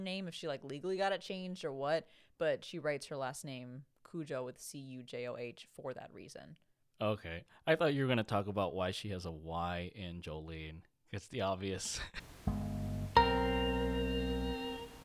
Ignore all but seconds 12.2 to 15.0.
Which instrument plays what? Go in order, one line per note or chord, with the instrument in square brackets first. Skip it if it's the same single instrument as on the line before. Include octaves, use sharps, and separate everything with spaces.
[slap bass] G1 G#3 B3
[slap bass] B1 [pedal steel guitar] C4 [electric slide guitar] A#4 [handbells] A#5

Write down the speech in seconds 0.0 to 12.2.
name if she like legally got it changed or what but she writes her last name Cujoh with c-u-j-o-h for that reason Okay, I thought you were gonna talk about why she has a Y in Jolyne. It's the obvious